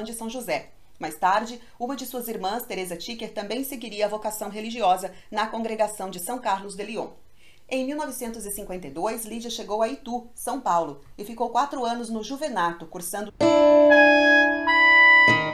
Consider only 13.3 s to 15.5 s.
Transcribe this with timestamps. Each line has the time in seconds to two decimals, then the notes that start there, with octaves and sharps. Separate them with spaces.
13.41 D4 E4
13.91 G#5
14.68 B5
15.28 D#3 D#4